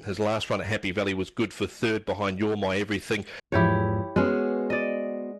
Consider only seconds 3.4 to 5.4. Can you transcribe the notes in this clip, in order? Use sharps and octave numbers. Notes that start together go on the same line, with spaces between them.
E2 G#2 F3 E4 G4 C#5
G#3 B3 C#4 F#4 C5
D5 D#5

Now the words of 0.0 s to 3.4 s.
His last run at Happy Valley was good for third behind You're My Everything.